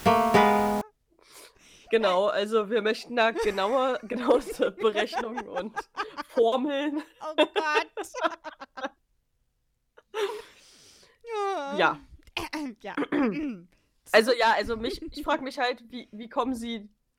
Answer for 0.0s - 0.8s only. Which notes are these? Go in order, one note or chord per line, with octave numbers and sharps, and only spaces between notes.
A3 A#3
G#3 B3 A#4 B4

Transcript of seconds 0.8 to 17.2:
Genau, also wir möchten da genauer, genaueste Berechnungen und Formeln. Oh Gott. Ja. ja. Also ja, also mich, ich frage mich halt, wie, wie kommen sie